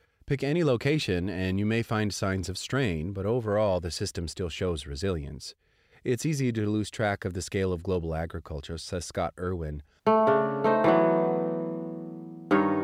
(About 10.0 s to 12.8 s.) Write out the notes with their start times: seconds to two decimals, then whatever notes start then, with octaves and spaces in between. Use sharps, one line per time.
10.06 A3
10.27 C#3 D4
10.64 A3 D#4 C5
10.84 E3 F#3 B3
12.51 G2 D#3 D#4 C#5